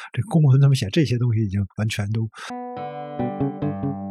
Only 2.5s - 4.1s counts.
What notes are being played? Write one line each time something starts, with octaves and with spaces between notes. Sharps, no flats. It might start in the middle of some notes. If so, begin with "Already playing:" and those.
Already playing: B3
D3
B2 G3
C#3
G2 D3
C#3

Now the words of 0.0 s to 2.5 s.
这公文怎么写这些东西，已经完全都